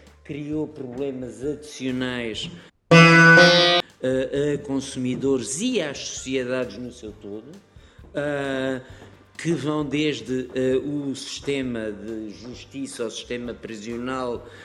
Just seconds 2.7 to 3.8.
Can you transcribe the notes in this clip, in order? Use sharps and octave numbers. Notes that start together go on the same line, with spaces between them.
E3
F3